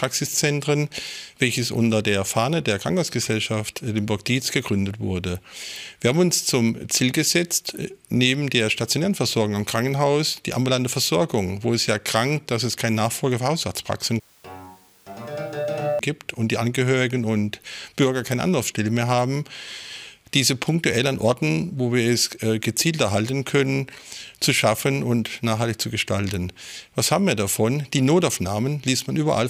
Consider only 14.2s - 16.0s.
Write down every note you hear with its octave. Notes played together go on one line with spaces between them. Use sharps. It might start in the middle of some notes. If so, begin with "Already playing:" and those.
F#2
G2
A#2
D3
D#3
D3
D#3
D3